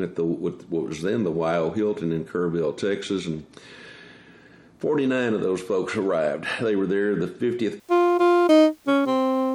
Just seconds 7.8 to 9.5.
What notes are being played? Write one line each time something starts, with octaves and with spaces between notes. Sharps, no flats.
F4
F4
D#4
C#4
C4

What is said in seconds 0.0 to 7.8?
at the with what was then the Y.O. Hilton in Kerrville, Texas, and 49 of those folks arrived. They were there. The 50th